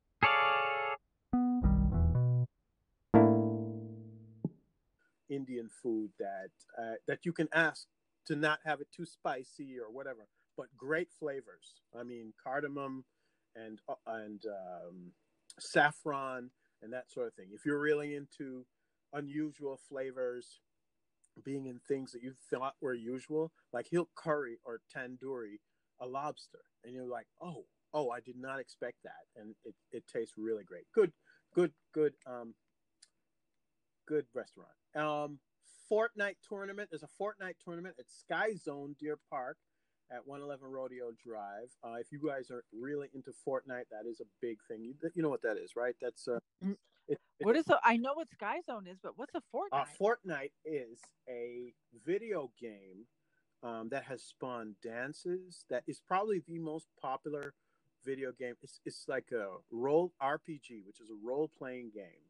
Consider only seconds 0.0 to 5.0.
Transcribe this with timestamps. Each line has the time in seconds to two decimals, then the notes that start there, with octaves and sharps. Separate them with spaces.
0.23 G#4 A4 C#5 D5 F5
1.33 B3
1.62 F#1 B1 D#3 G3
1.90 D#1 E2 E3
2.15 B2
3.14 A2 A#3 D4 E4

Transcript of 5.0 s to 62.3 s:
Indian food that uh, that you can ask to not have it too spicy or whatever, but great flavors. I mean, cardamom and uh, and um, saffron and that sort of thing. If you're really into unusual flavors, being in things that you thought were usual, like he'll curry or tandoori a lobster, and you're like, oh, oh, I did not expect that, and it, it tastes really great. Good, good, good, um, good restaurant. Um, Fortnite tournament. There's a Fortnite tournament at Sky Zone Deer Park at 111 Rodeo Drive. Uh, if you guys are really into Fortnite, that is a big thing. You, you know what that is, right? That's uh, Mm. it, it- What is the? I know what Sky Zone is, but what's a Fortnite? uh, Fortnite is a video game um, that has spawned dances. That is probably the most popular video game. It's, it's like a role RPG, which is a role playing game.